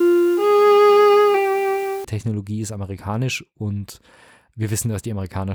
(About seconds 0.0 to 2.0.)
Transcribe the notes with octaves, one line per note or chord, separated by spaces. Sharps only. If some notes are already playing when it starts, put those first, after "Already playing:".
Already playing: F4
G#4
G4